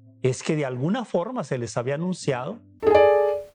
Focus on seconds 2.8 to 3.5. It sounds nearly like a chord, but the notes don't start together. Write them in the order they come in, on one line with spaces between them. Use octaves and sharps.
A4 G#4 G#5 D5